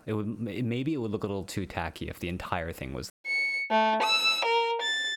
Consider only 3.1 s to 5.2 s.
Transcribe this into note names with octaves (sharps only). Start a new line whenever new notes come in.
C#7
A3
E6
A#4
A6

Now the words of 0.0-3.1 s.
It would maybe it would look a little too tacky if the entire thing was